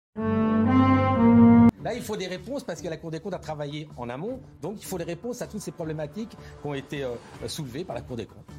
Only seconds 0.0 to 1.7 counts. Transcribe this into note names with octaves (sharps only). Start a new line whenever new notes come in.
G1 G2 A3
C4
A1 G2 A#3